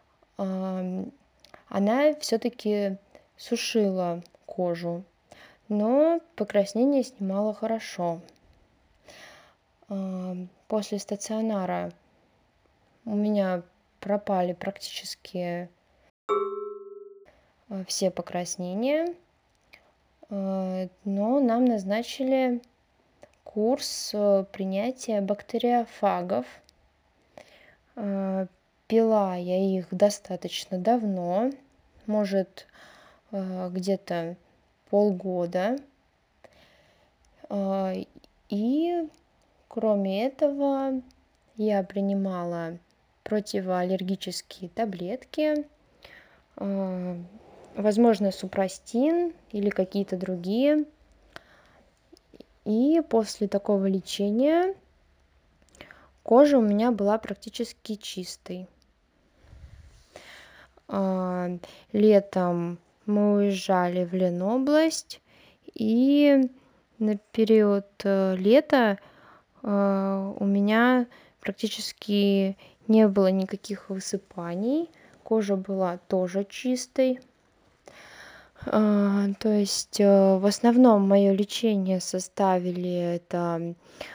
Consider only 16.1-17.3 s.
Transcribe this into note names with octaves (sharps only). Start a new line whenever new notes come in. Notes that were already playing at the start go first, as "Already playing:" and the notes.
G4 G#4 E6